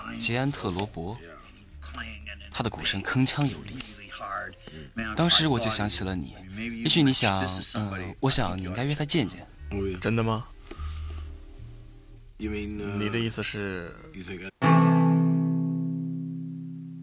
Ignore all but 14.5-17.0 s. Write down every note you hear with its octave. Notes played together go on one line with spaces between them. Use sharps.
C3 E3 A3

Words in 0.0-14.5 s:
杰安特·罗伯他的鼓声铿锵有力。当时我就想起了你。也许你想嗯我想你应该约他见见。真的吗？你的意思是